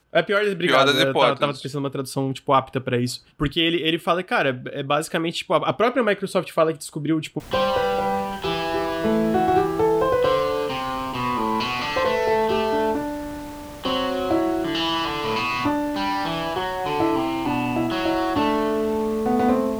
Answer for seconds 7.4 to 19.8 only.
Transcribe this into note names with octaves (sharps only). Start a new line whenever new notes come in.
G3 C5
B4
B4
E3 G4
G4
A3
F#4
F#4
G4
A4
C5
B4
D3 C5
C3
B2
A2
B2
D3
C5
A3 B4
A4
A3 G4
D4
D4
F#3 C4
E4
D3
E3
D3
A2
B2
D4
G3
E3
F#3 F#4
D3
E4
C3
B2 D4
E4
F#3
E4
A3 D4
B3
B3
C4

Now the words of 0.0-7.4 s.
É pior das obrigado. das eu tava, tava pensando numa tradução, tipo, apta pra isso. Porque ele, ele fala, cara, é basicamente, tipo, a própria Microsoft fala que descobriu, tipo,